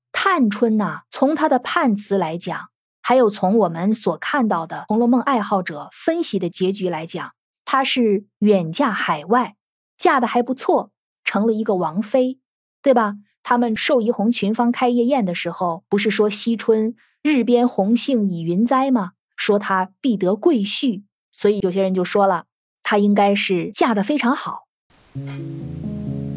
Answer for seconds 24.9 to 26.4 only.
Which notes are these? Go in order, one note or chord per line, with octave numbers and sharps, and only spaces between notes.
C#3
E3
E2
G#3
C#3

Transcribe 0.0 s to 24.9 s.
探春呐，从她的判词来讲，还有从我们所看到的《红楼梦》爱好者分析的结局来讲，她是远嫁海外。嫁的还不错，成了一个王妃，对吧？他们寿怡红群芳开夜宴的时候，不是说惜春日边红杏倚云栽吗？说她必得贵婿，所以有些人就说了，她应该是嫁的非常好。